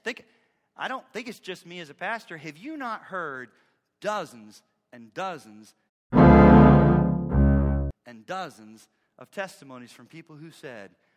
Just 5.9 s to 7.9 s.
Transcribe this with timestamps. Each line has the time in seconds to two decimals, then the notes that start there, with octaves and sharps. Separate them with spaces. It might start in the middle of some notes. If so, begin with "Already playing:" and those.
6.15 C#2 D3 F3 G#3 B3
7.30 C#2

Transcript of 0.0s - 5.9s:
Think, I don't think it's just me as a pastor. Have you not heard dozens and dozens